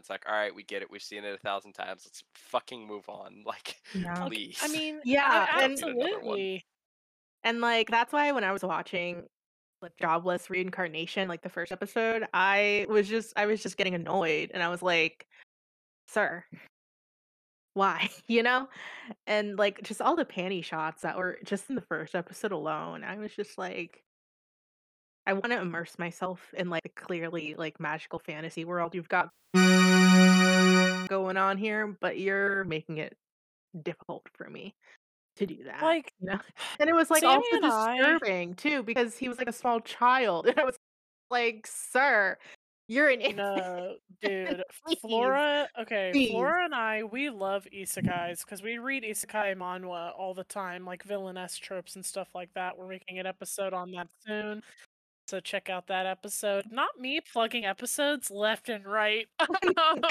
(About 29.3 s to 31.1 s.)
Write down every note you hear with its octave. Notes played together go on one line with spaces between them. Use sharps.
F#3 D#6 F#6 A#6 D7